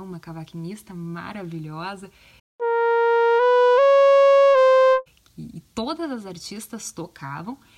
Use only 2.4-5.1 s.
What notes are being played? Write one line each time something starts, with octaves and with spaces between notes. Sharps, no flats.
A#4
B4
C#5
C5